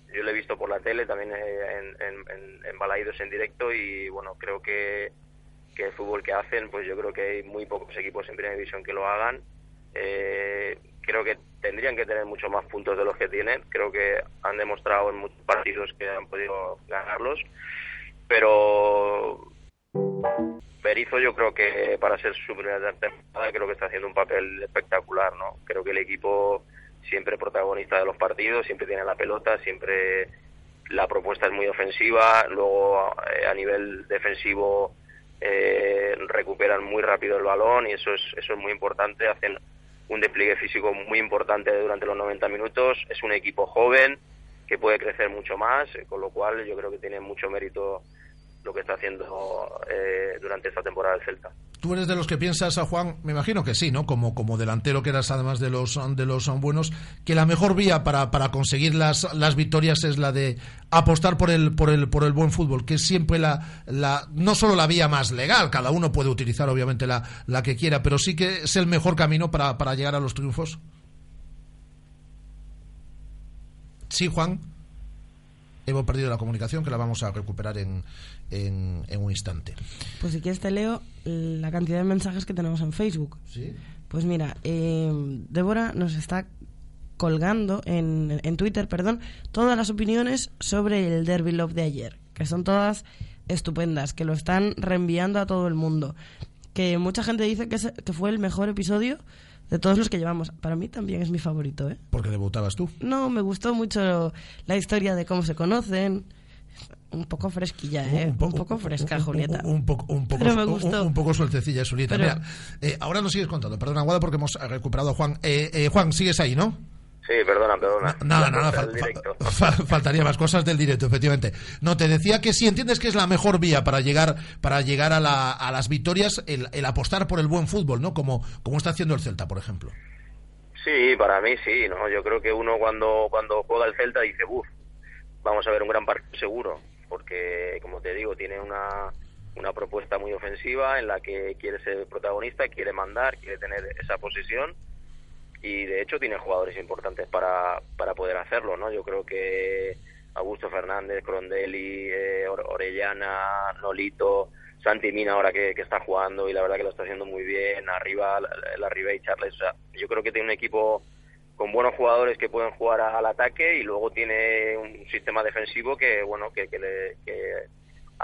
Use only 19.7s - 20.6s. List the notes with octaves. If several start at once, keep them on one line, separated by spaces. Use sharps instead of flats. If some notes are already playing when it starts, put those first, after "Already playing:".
D3 F#3 G4 B4
A#4 D5 G5 G#5 B5
A#3 E4